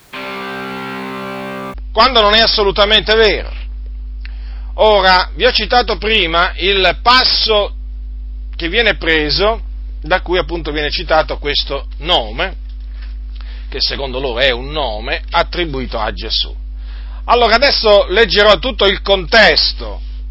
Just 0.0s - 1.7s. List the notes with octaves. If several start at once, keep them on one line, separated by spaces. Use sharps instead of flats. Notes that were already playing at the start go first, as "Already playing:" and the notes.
C3 G3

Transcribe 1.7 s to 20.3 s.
quando non è assolutamente vero. Ora, vi ho citato prima il passo che viene preso da cui appunto viene citato questo nome, che secondo loro è un nome attribuito a Gesù. Allora adesso leggerò tutto il contesto